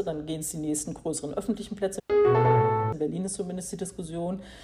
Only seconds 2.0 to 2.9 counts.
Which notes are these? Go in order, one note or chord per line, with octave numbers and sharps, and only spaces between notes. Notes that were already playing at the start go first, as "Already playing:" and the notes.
G#4
B2 F#4
A4
A4
A2